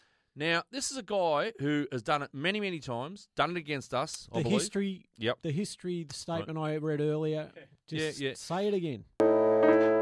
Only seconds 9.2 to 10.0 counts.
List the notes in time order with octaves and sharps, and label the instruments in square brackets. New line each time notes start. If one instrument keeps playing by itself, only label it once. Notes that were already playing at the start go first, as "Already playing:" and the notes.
Already playing: [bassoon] A2 [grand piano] D#4 E4
[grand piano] D#4
E4